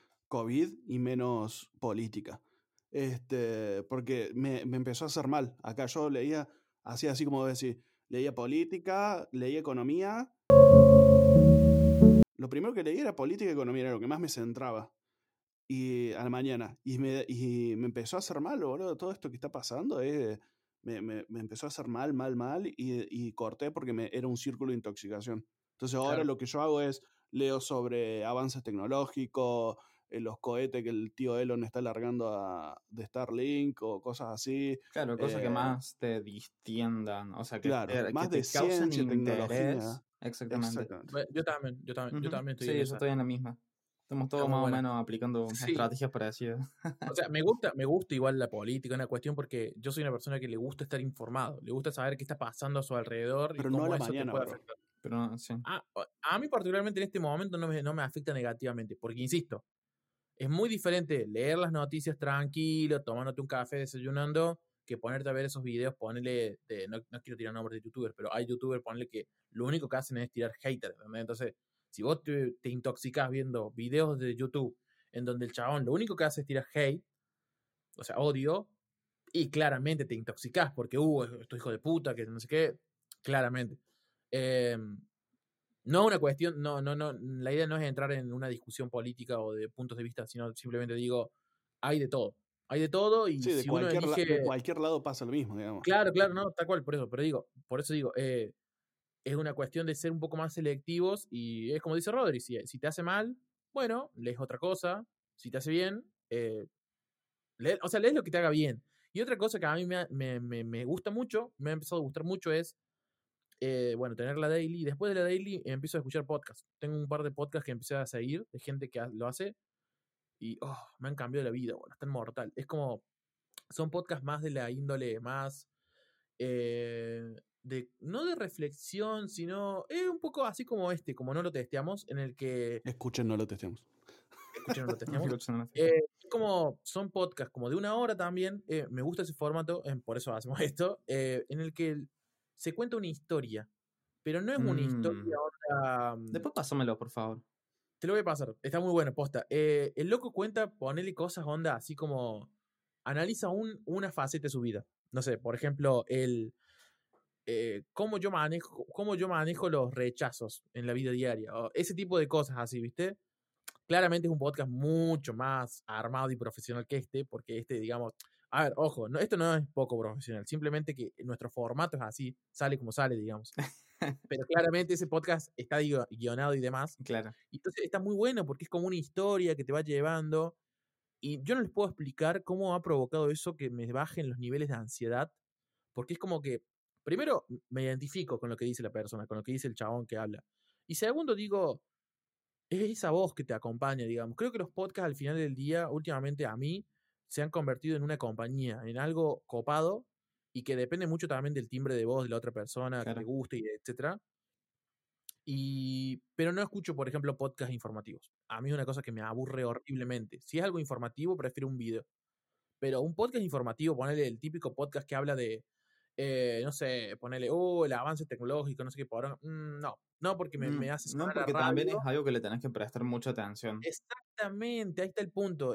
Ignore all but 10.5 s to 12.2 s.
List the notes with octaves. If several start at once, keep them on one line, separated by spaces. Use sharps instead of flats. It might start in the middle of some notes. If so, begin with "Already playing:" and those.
Already playing: F2 C#3 A3 C5 C#5
F2 C#3 A3
D#2 D#3 F#3 A3
D#3 F#3 A3